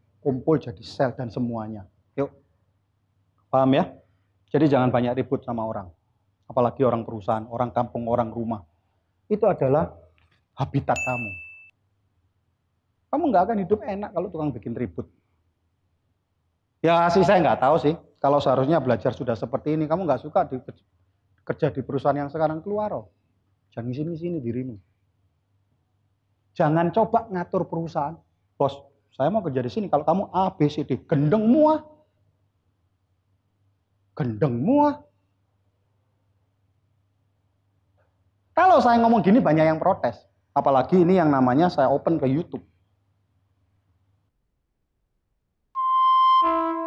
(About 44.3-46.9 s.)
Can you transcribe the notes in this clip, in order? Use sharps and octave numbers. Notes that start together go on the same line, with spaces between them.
C6
E4